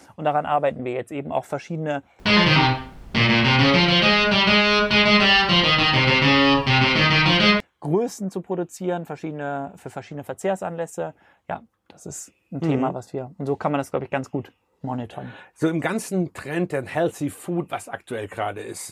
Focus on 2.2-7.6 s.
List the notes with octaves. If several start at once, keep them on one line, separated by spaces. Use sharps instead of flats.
G#3
F3
D#3
C3
A#2
A#2
C3
C#3
F3
F3
G#3
G3
G#3
G#3
G#3
G3
F3
D#3
D#3
C3
C3
C#3
C3
C3
D#3
D#3
F3
G#3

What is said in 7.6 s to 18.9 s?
Größen zu produzieren, verschiedene, für verschiedene Verzehrsanlässe. Ja, das ist ein Thema, was wir, und so kann man das, glaube ich, ganz gut monitoren. So im ganzen Trend der Healthy Food, was aktuell gerade ist.